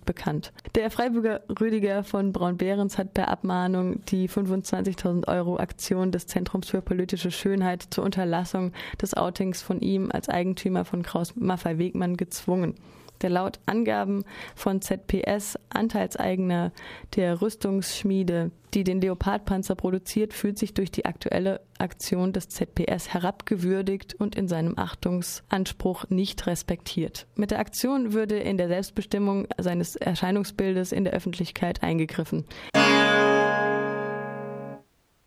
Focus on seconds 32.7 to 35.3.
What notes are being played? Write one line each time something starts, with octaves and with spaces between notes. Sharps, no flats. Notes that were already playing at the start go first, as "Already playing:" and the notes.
C#3 G#3 A#3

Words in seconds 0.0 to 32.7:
bekannt. Der Freiburger Rüdiger von Braun-Behrens hat per Abmahnung die 25.000 Euro Aktion des Zentrums für politische Schönheit zur Unterlassung des Outings von ihm als Eigentümer von Kraus Maffei Wegmann gezwungen der laut Angaben von ZPS Anteilseigner der Rüstungsschmiede, die den Leopardpanzer produziert, fühlt sich durch die aktuelle Aktion des ZPS herabgewürdigt und in seinem Achtungsanspruch nicht respektiert. Mit der Aktion würde in der Selbstbestimmung seines Erscheinungsbildes in der Öffentlichkeit eingegriffen.